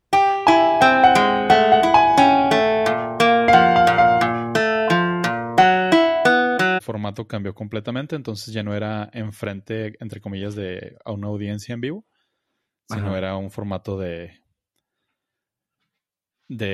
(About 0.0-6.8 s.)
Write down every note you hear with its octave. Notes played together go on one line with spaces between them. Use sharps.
G4 G5
E4 G#5
C4 G5
F#5
G#3
A3 F#5
F#5
E4
G#5
C#4 G5
A3
A#2
A#3
F5
F3 F#5
F5
A#2
F5
A#2
A3
F3
A#2
F#3 F#5
E4
B3
F#3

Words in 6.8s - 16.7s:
formato cambió completamente, entonces ya no era enfrente, entre comillas, de a una audiencia en vivo, sino Ajá. era un formato de de,